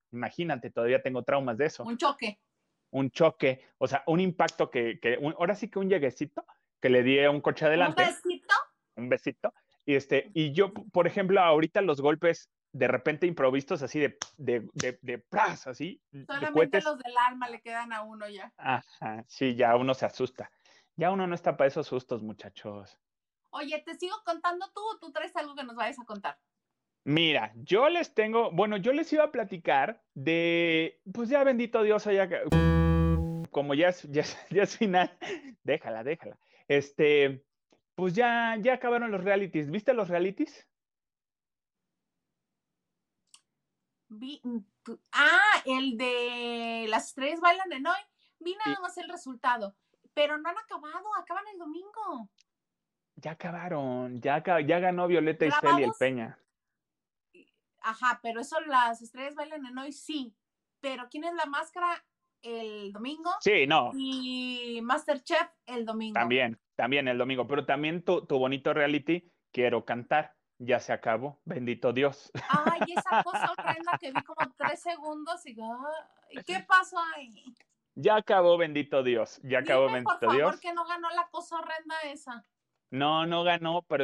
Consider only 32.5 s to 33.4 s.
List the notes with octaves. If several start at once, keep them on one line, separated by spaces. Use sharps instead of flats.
D#2 E3